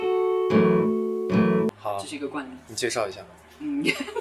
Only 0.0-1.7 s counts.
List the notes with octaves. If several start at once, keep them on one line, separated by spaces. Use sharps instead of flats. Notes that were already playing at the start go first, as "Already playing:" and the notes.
Already playing: F#4 A4
F#2 E3 A3
F#2 E3 A3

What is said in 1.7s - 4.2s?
好这，是一个惯例。你介绍一下。嗯，